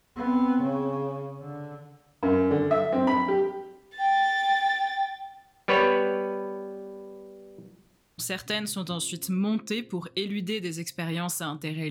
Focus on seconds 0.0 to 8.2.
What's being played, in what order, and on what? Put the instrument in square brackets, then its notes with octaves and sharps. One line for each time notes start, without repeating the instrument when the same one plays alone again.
[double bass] B3 C4
C#3
D3
[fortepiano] F#2
D3
E5
C4
B5
G4
[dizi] G5 [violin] A6
[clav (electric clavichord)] G3 B3 B4 C#5